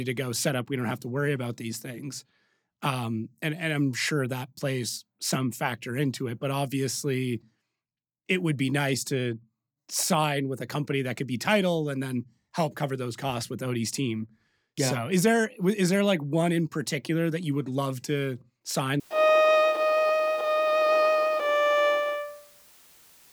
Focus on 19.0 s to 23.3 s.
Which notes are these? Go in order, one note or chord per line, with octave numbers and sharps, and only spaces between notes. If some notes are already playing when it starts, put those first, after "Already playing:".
D#5
D#5
D#5
D5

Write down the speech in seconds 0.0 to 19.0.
to go setup. We don't have to worry about these things. Um, and and I'm sure that plays some factor into it, but obviously, it would be nice to sign with a company that could be title and then help cover those costs with Odi's team. Yeah. So is there is there like one in particular that you would love to sign?